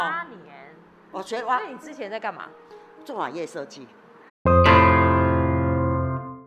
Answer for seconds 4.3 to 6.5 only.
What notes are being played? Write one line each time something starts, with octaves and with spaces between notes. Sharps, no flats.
F2 C5 D#6
A2 C3 F3 F4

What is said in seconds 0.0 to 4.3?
八年。我学完。那你之前在干嘛？做网页设计。